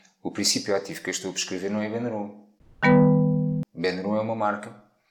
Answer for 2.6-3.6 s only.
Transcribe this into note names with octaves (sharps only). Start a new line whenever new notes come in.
D#3 G3 B3 B4